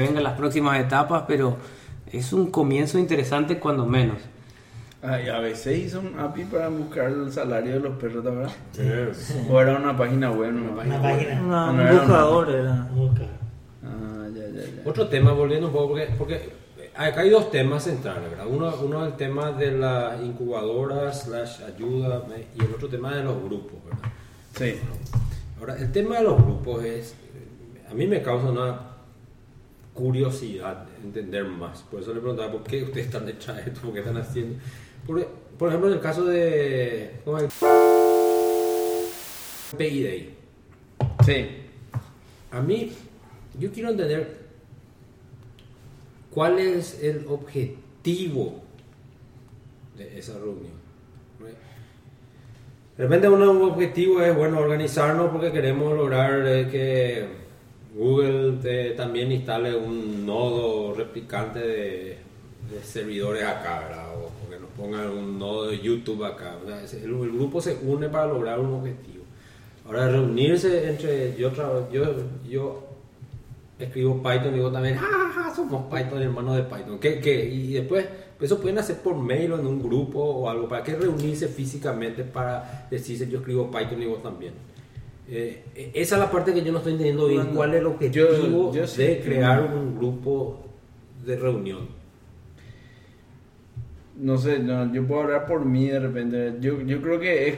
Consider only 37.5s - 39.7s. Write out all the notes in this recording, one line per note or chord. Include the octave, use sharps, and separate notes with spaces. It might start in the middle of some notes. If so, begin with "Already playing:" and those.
F4 A4 D5 F5 F#5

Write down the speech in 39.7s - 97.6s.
PI Day? Sí. A mí, yo quiero entender cuál es el objetivo de esa reunión. De repente un objetivo es, bueno, organizarnos porque queremos lograr eh, que Google te- también instale un nodo replicante de, servidores acá, ¿verdad? O, que nos pongan un nodo de YouTube acá. El, grupo se une para lograr un objetivo. Ahora, reunirse entre... Yo, yo, yo escribo Python y digo también, ¡ah, ja, somos Python, hermanos de Python! ¿Qué, qué? Y después, eso pueden hacer por mail o en un grupo o algo. ¿Para qué reunirse físicamente para decirse yo escribo Python y vos también? Eh, esa es la parte que yo no estoy entendiendo bien. ¿Cuál es el objetivo yo- de crear un grupo de reunión? No sé, no, yo puedo hablar por mí de repente. Yo, yo creo que es